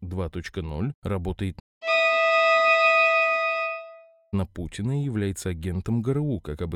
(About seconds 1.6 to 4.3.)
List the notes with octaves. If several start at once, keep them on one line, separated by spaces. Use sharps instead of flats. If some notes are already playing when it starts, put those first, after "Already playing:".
E5 D#6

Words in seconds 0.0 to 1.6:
2.0 работает